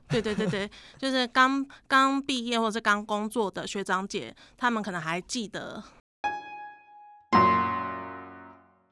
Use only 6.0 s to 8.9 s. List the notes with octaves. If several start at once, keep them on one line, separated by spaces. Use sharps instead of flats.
G#5
F#2 A#2 C6